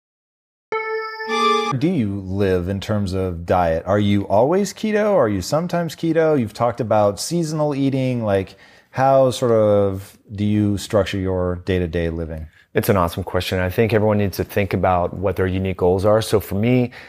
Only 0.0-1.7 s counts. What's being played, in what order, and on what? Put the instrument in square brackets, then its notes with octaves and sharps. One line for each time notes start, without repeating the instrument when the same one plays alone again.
[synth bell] A4
[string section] A#3 G#4 D6